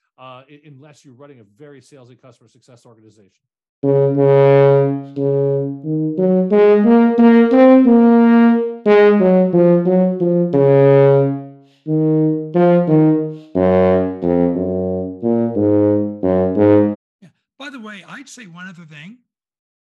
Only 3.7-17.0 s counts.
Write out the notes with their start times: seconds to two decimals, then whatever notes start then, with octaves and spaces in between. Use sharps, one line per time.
3.83 C#3
4.16 C#3
5.17 C#3
5.84 D#3
6.18 F#3
6.51 G#3
6.85 A#3
7.18 A#3
7.52 C4
7.85 A#3
8.85 G#3
9.20 F#3
9.53 F3
9.86 F#3
10.20 F3
10.53 C#3
11.87 D#3
12.55 F3
12.87 D#3
13.55 F#2
14.22 F2
14.56 F#2
15.23 A#2
15.56 G#2
16.23 F#2
16.56 G#2